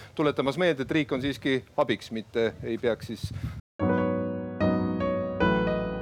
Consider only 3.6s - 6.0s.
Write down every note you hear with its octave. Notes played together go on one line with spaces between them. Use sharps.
G#2 F#3 B3 C#5
B4
C#5
G#2 F#3 B3 D#5
C#5
A1 A2 F#3 A3 B4
D#5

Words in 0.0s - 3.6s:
tuletamas meelde, et riik on siiski abiks, mitte ei peaks siis